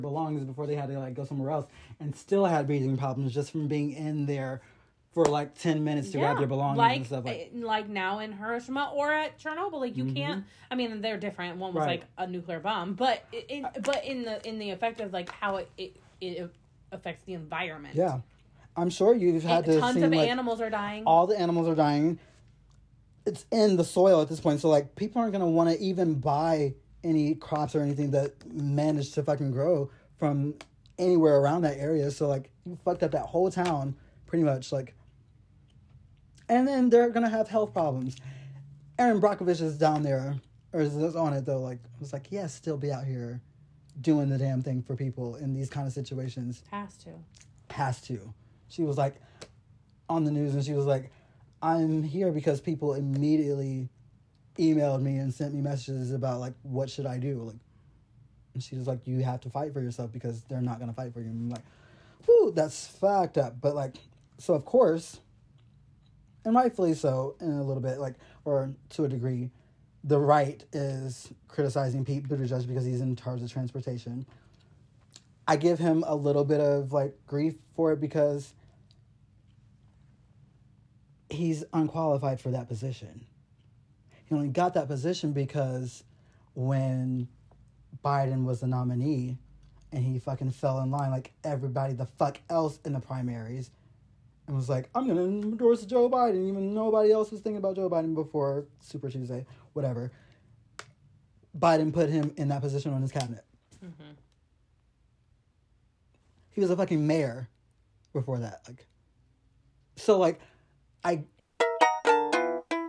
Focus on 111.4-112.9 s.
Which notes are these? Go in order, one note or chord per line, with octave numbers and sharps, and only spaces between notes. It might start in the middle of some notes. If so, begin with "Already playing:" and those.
A#4 E5
D#5 F#5 A#5
D3 A#4 A5
E3 B3 F4
E4